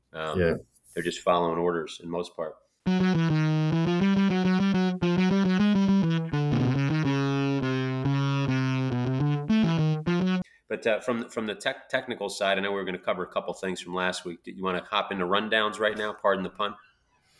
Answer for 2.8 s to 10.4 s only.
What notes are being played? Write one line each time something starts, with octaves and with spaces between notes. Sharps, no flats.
F#3
F#3
E3
D#3
E3
F3
G3
G3
F#3
F#3
G3
F#3
F3
F#3
G3
F#3
G#3
G3
G3
E3
D3
A#2
B2
C3
C#3
D#3
C#3
C3
C#3
C3
B2
C3
D3
A3
E3
D#3
F3
F#3